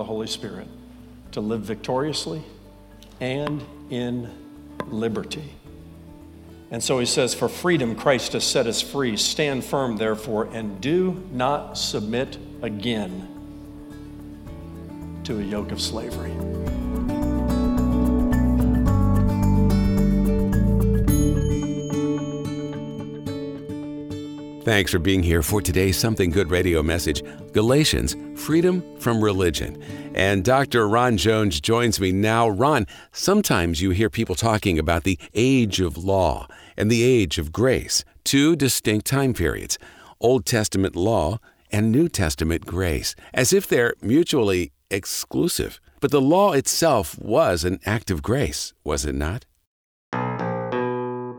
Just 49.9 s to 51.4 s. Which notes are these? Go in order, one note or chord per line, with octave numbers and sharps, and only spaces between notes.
B1
A#1
B2